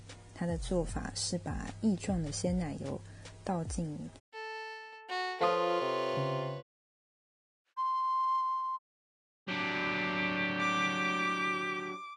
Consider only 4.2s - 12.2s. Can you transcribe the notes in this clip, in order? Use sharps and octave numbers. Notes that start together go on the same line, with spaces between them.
A4
F#4
F3 F4 A4 B4 C#5 F5 D#6
C3
C#3
C6
F#3 D4 G4
D6